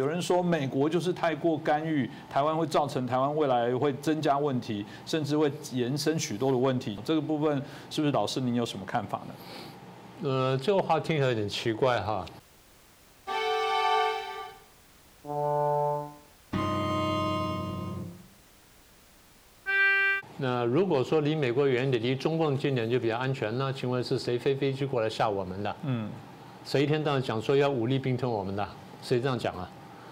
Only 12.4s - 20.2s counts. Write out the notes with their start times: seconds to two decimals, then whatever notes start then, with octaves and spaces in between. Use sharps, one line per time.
13.27 G4 A4 F#5 G5
15.26 D3
16.53 F1 G2 F3 D#4 C6
19.67 G4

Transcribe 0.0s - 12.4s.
有人说美国就是太过干预台湾，会造成台湾未来会增加问题，甚至会延伸许多的问题。这个部分是不是老师您有什么看法呢？呃，这个话听起来有点奇怪哈。